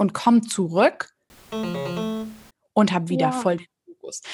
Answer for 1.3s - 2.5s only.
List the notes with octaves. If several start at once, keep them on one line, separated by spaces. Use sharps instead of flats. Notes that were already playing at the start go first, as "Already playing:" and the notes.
A3
F3
C#3
F3
A3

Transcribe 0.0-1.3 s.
und komme zurück